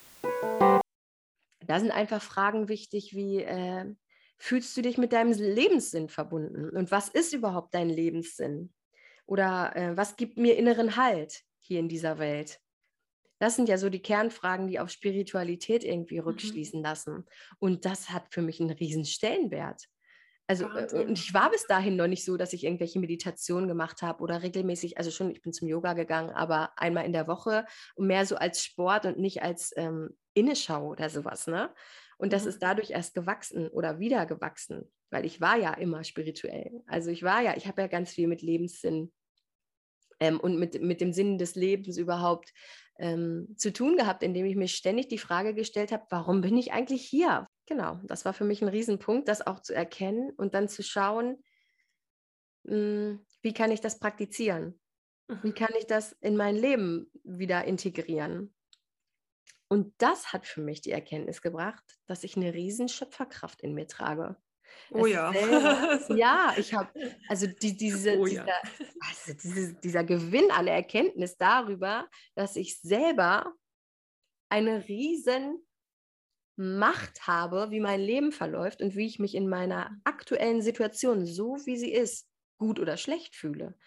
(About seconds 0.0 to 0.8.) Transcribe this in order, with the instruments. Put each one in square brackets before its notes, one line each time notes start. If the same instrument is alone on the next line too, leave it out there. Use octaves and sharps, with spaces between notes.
[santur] B4 C#5
A3
[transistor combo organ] G3 B4 C5 [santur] G4 F#5 A#5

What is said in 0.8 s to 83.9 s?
da sind einfach Fragen wichtig wie, äh, fühlst du dich mit deinem Lebenssinn verbunden? Und was ist überhaupt dein Lebenssinn? Oder äh, was gibt mir inneren Halt hier in dieser Welt? Das sind ja so die Kernfragen, die auf Spiritualität irgendwie mhm. rückschließen lassen. Und das hat für mich einen riesen Stellenwert. Also äh, und ich war bis dahin noch nicht so, dass ich irgendwelche Meditationen gemacht habe oder regelmäßig, also schon, ich bin zum Yoga gegangen, aber einmal in der Woche und mehr so als Sport und nicht als ähm, Innenschau oder sowas, ne? Und das mhm. ist dadurch erst gewachsen oder wieder gewachsen, weil ich war ja immer spirituell. Also ich war ja, ich habe ja ganz viel mit Lebenssinn ähm, und mit, mit dem Sinn des Lebens überhaupt ähm, zu tun gehabt, indem ich mir ständig die Frage gestellt habe, warum bin ich eigentlich hier? Genau, das war für mich ein Riesenpunkt, das auch zu erkennen und dann zu schauen, mh, hm, wie kann ich das praktizieren? Wie mhm. kann ich das in mein Leben wieder integrieren? Und das hat für mich die Erkenntnis gebracht, dass ich eine riesen Schöpferkraft in mir trage. Oh ja. Selber, ja, ich habe, also die, diese, oh ja. dieser, also diese, dieser Gewinn an Erkenntnis darüber, dass ich selber eine riesen Macht habe, wie mein Leben verläuft und wie ich mich in meiner aktuellen Situation, so wie sie ist, gut oder schlecht fühle.